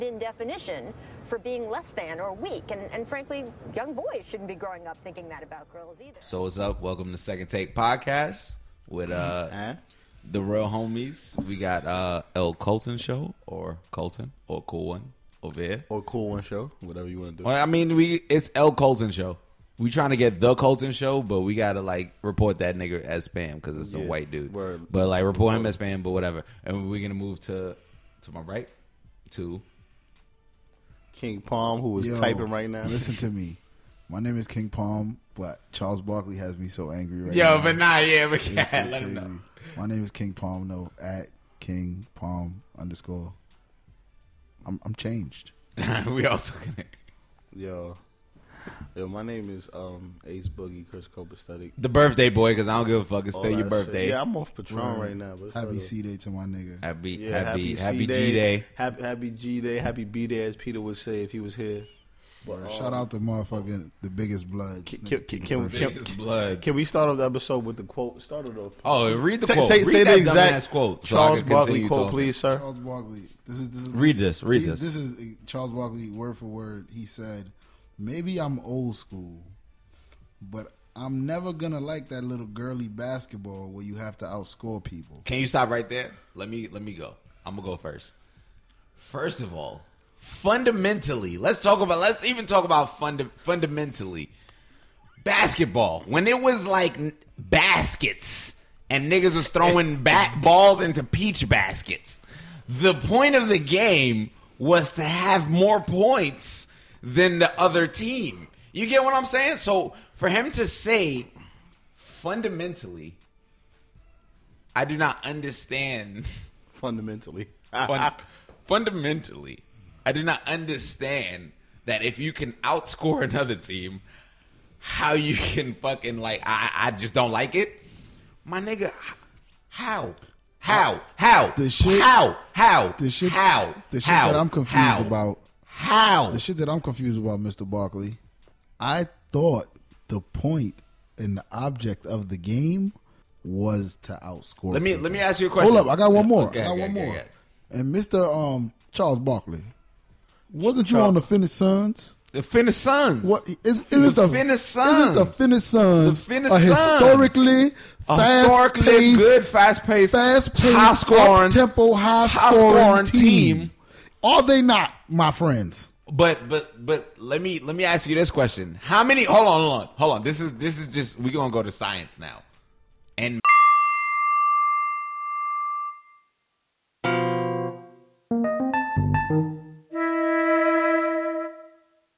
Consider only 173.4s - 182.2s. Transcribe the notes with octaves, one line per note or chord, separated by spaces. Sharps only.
D6 C7
B2 F3
A#3
D#5
C4
A5
G1
A5
D#3
E4 D#5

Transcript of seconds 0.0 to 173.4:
in definition for being less than or weak. And, and frankly, young boys shouldn't be growing up thinking that about girls either. So what's up? Welcome to Second Take Podcast with uh Huh? the real homies. We got uh El Colton show or Colton or Cool One over here. Or cool one show, whatever you want to do. Well, I mean, we it's El Colton show. We trying to get the Colton show, but we gotta like report that nigga as spam because it's a Yeah, white dude. word. But like report him as spam, but whatever. And we're gonna move to to my right to King Palm, who is Yo, typing right now. Listen to me. My name is King Palm, but Charles Barkley has me so angry right yo, now. but nah, yeah, but It's yeah, so let him know. crazy. My name is King Palm. No, at King Palm underscore. I'm I'm changed. we also gonna Yo, yo, my name is um Ace Boogie, Chris Copacetic. the birthday boy because I don't give a fuck. It's still your birthday. shit. Yeah, I'm off Patron Word. right now. But Happy C Day to my nigga. Happy, yeah, happy, C happy G Day. Happy, happy G Day, happy B Day, as Peter would say if he was here. But, um, Shout out to motherfucking the biggest blood. Can, can, can, can, can, Biggest blood. can we start off the episode with the quote? Start it off. Oh, read the say, quote. say, read say the exact quote. so Charles can Barkley quote, talking. please, sir. Charles Barkley. This is this is Read this, read this. This is uh, Charles Barkley word for word. He said, "Maybe I'm old school, but I'm never gonna like that little girly basketball where you have to outscore people." Can you stop right there? Let me let me go. I'm gonna go first. First of all, fundamentally, let's talk about. Let's even talk about funda- fundamentally basketball. When it was like n- baskets and niggas was throwing bat balls into peach baskets, the point of the game was to have more points than the other team. You get what I'm saying? So for him to say fundamentally I do not understand. Fundamentally. Fun, fundamentally, I do not understand that if you can outscore another team, how you can fucking like I, I just don't like it. My nigga, how? How? How? The shit- How? How? The shit, How? the shit How? that I'm confused How? about, How? the shit that I'm confused about, Mister Barkley. I thought the point and the object of the game was to outscore. Let me people. let me ask you a question. Hold up, I got one more. Okay, I got okay, one okay, more. And Mister um, Charles Barkley, wasn't you on the Phoenix Suns? The Phoenix Suns. What is, is The it the Phoenix Isn't the Suns. Phoenix Suns The Phoenix a Suns. historically A fast historically paced, good, fast paced, fast paced, high scoring, tempo, high high scoring team. team. Are they not, my friends? But but but let me let me ask you this question: How many? Hold on, hold on, hold on. This is this is just we gonna go to science now, and